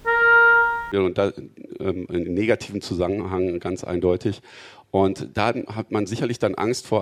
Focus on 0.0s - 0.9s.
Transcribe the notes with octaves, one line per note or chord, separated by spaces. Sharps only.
A#4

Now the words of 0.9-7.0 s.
wird und da ähm, in negativen Zusammenhang ganz eindeutig. Und da hat man sicherlich dann Angst vor